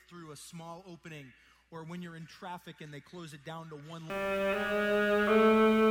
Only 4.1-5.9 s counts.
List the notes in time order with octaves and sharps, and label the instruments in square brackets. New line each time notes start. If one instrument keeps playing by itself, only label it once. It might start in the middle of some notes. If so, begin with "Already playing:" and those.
Already playing: [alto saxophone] G3
G#3
A3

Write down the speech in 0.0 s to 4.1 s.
through a small opening, or when you're in traffic and they close it down to one